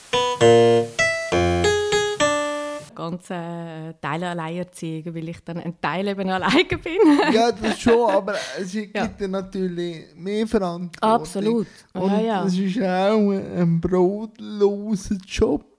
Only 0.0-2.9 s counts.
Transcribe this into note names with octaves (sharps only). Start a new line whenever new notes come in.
B3
A#2
E5
F2
G#4
G#4
D4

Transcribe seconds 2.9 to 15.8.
ganzen Teilalleinerziehung, weil ich dann ein Teil eben alleine bin. ja, das schon, aber es gibt ja. natürlich mehr Verantwortung. Absolut. Und ja, ja. es ist auch ein brotloser Job.